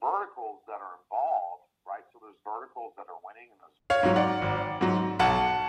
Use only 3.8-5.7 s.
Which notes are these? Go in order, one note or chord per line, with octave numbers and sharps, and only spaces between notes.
C#5 F5
G#2 F#3
D5 F#5
G#1
G#2 F#3
B1 F#5 A5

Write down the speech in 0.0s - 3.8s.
verticals that are involved, right, so there's verticals that are winning and there's